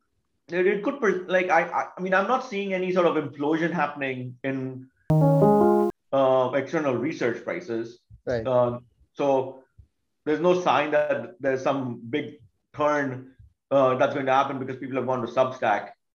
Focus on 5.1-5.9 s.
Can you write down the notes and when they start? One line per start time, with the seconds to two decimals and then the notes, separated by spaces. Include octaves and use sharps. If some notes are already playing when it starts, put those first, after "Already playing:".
Already playing: D#3
5.21 C#4
5.42 G#3
5.61 F4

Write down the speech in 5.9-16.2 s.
uh, external research prices. Right. Um, so there's no sign that there's some big turn uh, that's going to happen because people have gone to Substack.